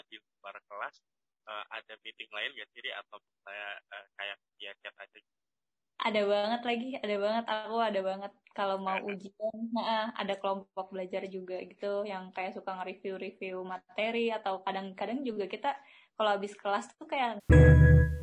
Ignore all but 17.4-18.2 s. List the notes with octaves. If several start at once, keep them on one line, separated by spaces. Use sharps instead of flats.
D#2 B2 D3 D#3 B4 G#6